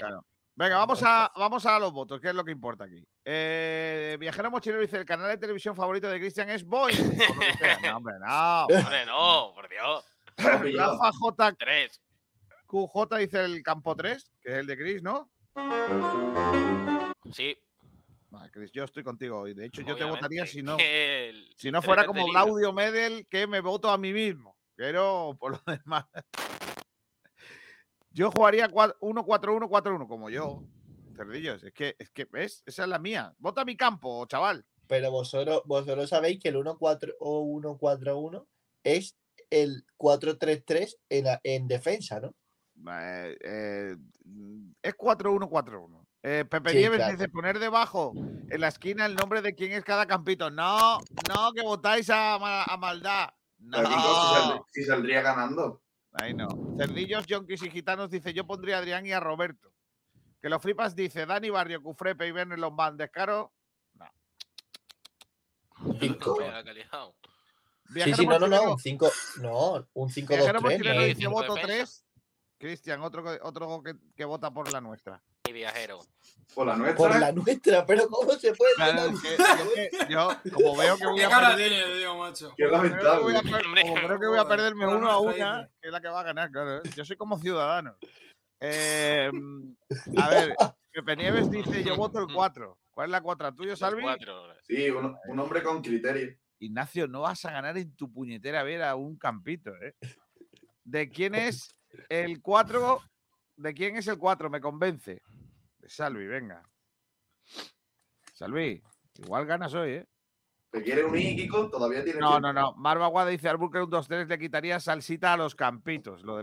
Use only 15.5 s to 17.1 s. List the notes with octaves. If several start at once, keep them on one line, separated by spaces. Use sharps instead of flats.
C#4
A#3
G2
F4
B2
F2
C#4
G2
D4
F#4